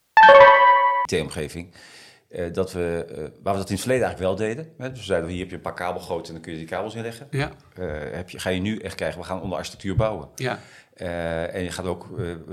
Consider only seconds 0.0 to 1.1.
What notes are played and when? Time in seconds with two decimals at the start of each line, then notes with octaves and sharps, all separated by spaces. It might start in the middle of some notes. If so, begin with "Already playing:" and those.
0.17 A5
0.23 G6
0.29 C#5
0.35 C#6
0.40 B5